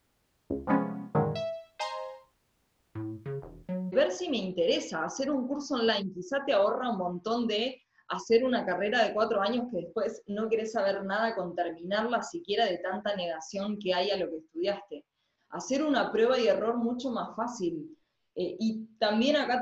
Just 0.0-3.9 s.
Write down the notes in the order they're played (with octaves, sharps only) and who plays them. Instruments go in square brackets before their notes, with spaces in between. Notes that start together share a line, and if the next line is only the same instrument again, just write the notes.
[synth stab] C#2
C3 F3 G3 G#3 B3 C#4
F#2 A#2 D3 D#3 F#3 G#3
E5
C5 D#5 G#5 A#5 C6
[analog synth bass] A2
C#3
E1
F#3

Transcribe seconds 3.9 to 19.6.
ver si me interesa, hacer un curso online, quizá te ahorra un montón de hacer una carrera de cuatro años que después no querés saber nada con terminarla siquiera de tanta negación que hay a lo que estudiaste. hacer una prueba y error mucho más fácil. Eh, y también acá